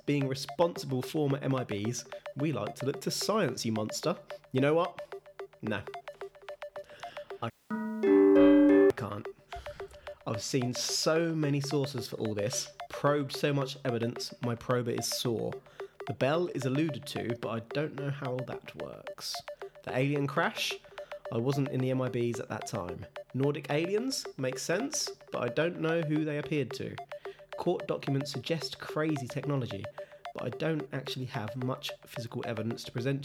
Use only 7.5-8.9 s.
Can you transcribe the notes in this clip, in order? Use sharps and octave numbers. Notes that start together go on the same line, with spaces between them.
A3
D4 G4
D4 C#5
G4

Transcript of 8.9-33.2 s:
can't. I've seen so many sources for all this, probed so much evidence, my prober is sore. The bell is alluded to, but I don't know how that works. The alien crash? I wasn't in the MIBs at that time. Nordic aliens? Makes sense, but I don't know who they appeared to. Court documents suggest crazy technology, but I don't actually have much physical evidence to present